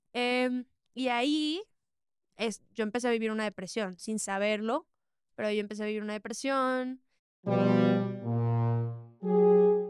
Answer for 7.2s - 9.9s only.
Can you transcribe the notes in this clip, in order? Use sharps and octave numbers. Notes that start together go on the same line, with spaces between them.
B2 F3 G3
A#2
F#3 G4 G#4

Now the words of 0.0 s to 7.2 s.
Em, y ahí es, yo empecé a vivir una depresión, sin saberlo, pero yo empecé a vivir una depresión